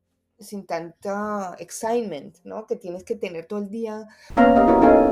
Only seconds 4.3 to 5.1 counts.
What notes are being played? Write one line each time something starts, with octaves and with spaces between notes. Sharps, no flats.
A#3 B3 C#4 F5 A#5
G4 A#4 D#5 F5
E4 F#4 A#4 C#5
B3 C#4 D#4 A4 F5 G#5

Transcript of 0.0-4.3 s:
sin tanta excitement, ¿no? Que tienes que tener todo el día